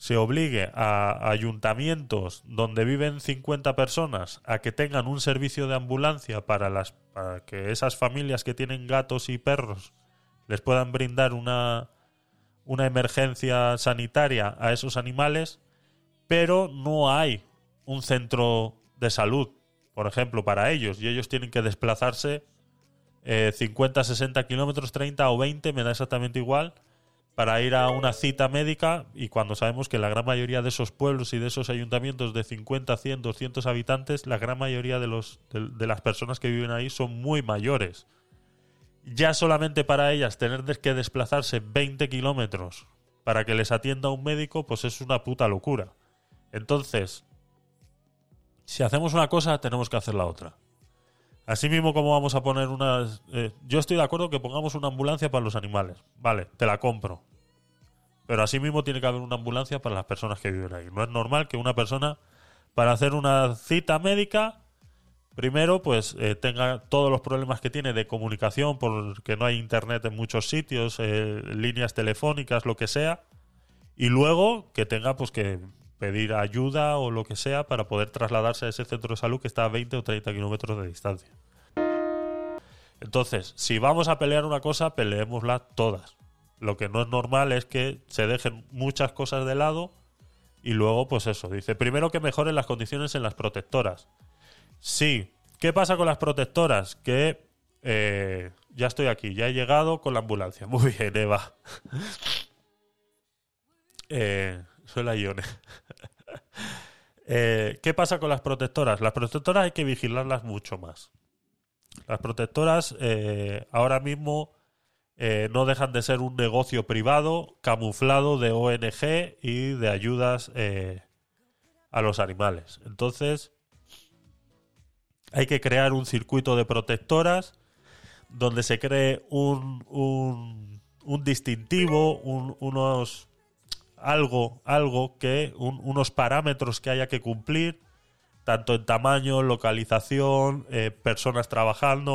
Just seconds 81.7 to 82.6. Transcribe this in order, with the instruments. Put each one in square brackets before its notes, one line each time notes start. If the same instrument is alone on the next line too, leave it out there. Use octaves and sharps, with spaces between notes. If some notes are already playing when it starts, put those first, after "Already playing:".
[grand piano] D#4 F4